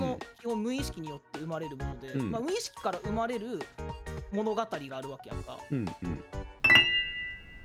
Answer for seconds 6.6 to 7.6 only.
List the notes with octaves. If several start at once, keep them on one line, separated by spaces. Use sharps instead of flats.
E7
B6
F7